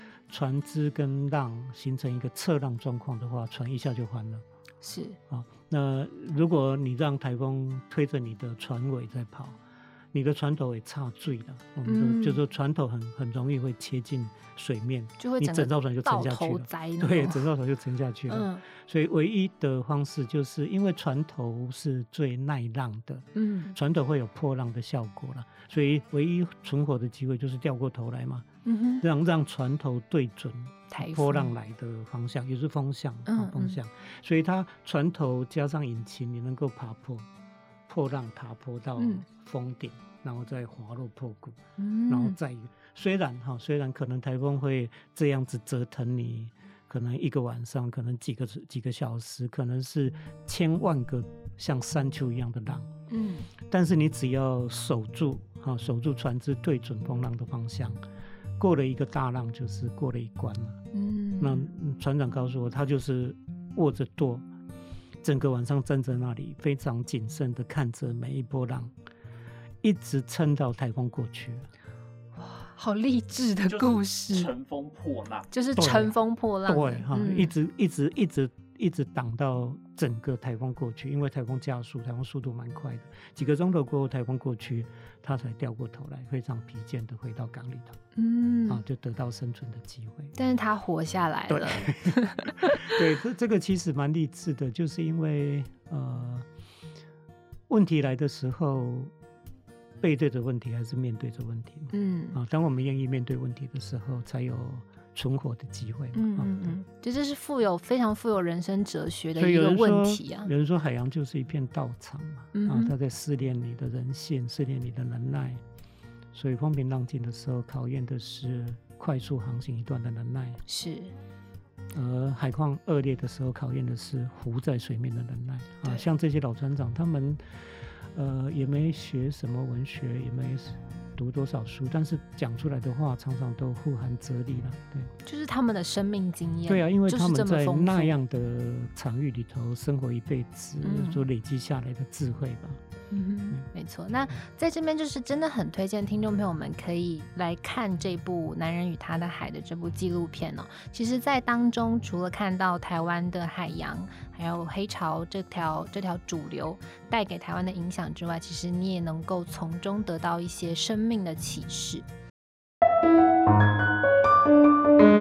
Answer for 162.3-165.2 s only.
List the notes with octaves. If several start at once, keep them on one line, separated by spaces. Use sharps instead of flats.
E5
E4
F#5
G#2
G#6
F#6
C#5
D6
D4
D6
D4
G#3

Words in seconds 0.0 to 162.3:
船只跟浪形成一个侧浪状况的话，船一下就翻了。是。啊，那如果你让台风推着你的船尾在跑，你的船头也差坠了，我们就就说船头很很容易会切进水面，就会你整艘船就沉下去了，对，整艘船就沉下去了。所以唯一的方式就是因为船头是最耐浪的，嗯，船头会有破浪的效果了，所以唯一存活的机会就是掉过头来嘛，让让船头对准。波浪来的方向也是风向，啊风向，所以它船头加上引擎，你能够爬坡，破浪爬坡到峰顶，然后再滑落破谷，然后再虽然哈，虽然可能台风会这样子折腾你，可能一个晚上，可能几个几个小时，可能是千万个像山丘一样的浪，嗯，但是你只要守住哈，守住船只对准风浪的方向。过了一个大浪，就是过了一关嘛。嗯，那船长告诉我，他就是握着舵，整个晚上站在那里，非常谨慎的看着每一波浪，一直撑到台风过去。哇，好励志的故事！乘风破浪，就是乘风破浪。对哈，一直一直一直。一直挡到整个台风过去，因为台风加速，台风速度蛮快的。几个钟头过后，台风过去，他才掉过头来，非常疲倦的回到港里头，嗯，啊，就得到生存的机会。但是他活下来了。对，这这个其实蛮励志的，就是因为呃，问题来的时候，背对着问题还是面对着问题？嗯，啊，当我们愿意面对问题的时候，才有。存活的机会，嗯嗯嗯，就这是富有非常富有人生哲学的一个问题啊。有人说海洋就是一片道场嘛，啊，他在试炼你的人性，试炼你的能耐。所以风平浪静的时候，考验的是快速航行一段的能耐；是，而海况恶劣的时候，考验的是浮在水面的能耐。啊，像这些老船长，他们呃也没学什么文学，也没。读多少书，但是讲出来的话常常都富含哲理了。对，就是他们的生命经验。对啊，因为他们在那样的场域里头生活一辈子，所累积下来的智慧吧。嗯，没错。那在这边就是真的很推荐听众朋友们可以来看这部《男人与他的海》的这部纪录片哦。其实，在当中除了看到台湾的海洋，还有黑潮这条这条主流带给台湾的影响之外，其实你也能够从中得到一些生命的启示。